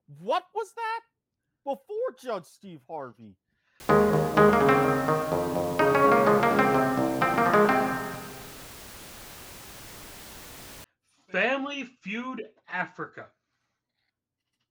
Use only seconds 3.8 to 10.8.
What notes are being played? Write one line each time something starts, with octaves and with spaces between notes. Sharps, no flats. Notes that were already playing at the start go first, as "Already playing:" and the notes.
D#2 G#3
D#2
D#2 G#3
A#3
C#3
C4
D#3
D#3
F2
F2
C#3 D#4
C#4
C#2
A#3
F3 G#3
A#3
C#2
C4
C3
C2
F3 C4
A#3
F3
G#3
C3 C4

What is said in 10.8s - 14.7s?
Family Feud Africa.